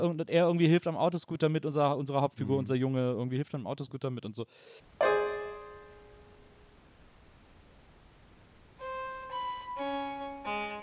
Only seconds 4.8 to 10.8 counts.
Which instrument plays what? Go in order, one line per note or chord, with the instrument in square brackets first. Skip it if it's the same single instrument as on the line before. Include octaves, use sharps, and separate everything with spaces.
[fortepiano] G#4 C5 D5
[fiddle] C5
B5
C#4
G#3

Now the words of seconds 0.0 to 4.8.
und er irgendwie hilft am Autoscooter mit, unser, unsere Mhm. Hauptfigur, unser Junge, irgendwie hilft am Autoscooter mit und so.